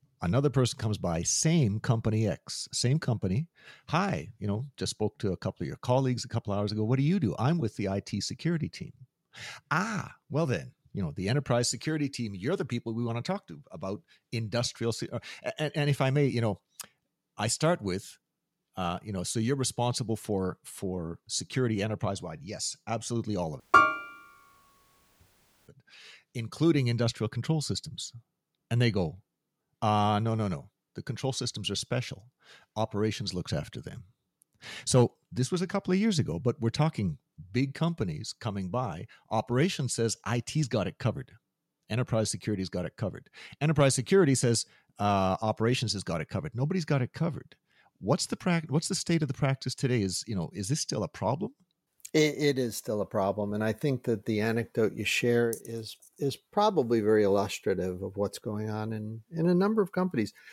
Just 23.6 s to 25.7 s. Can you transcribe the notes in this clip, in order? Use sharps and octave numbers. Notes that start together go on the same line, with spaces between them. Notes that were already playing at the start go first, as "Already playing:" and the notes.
C#6 D6 F6